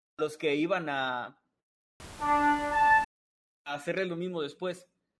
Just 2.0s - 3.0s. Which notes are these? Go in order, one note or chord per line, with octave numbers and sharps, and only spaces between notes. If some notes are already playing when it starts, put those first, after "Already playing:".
D4
A5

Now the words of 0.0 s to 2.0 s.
a los que iban a,